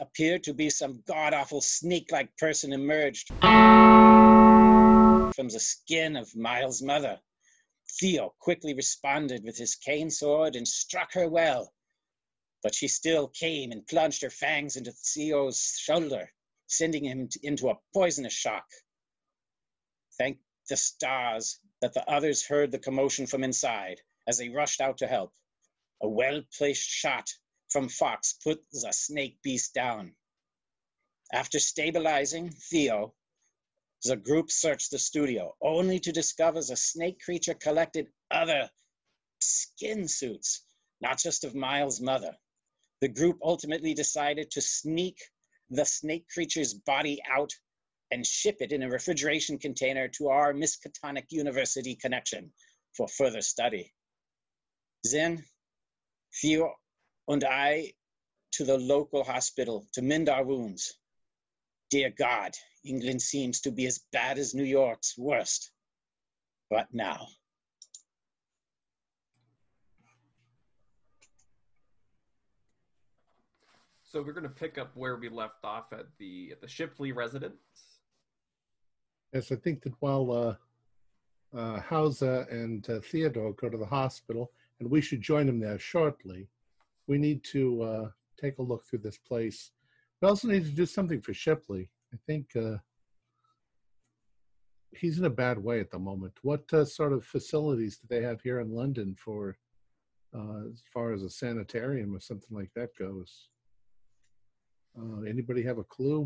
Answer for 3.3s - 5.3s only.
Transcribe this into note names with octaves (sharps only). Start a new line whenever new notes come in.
F#3 A3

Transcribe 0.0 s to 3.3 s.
appeared to be some god awful snake like person emerged